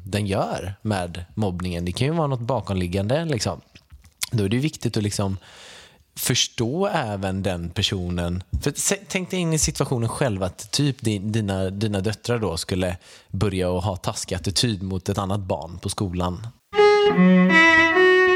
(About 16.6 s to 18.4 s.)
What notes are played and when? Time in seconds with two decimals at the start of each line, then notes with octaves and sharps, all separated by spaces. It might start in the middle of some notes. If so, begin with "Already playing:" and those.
16.75 G#4
17.13 F#3
17.52 E4
17.94 F#4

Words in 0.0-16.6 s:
den gör med mobbningen. Det kan ju vara något bakomliggande. Liksom. Då är det viktigt att liksom förstå även den personen. För tänk dig in i situationen själv att typ dina, dina döttrar då skulle börja att ha taskig attityd mot ett annat barn på skolan.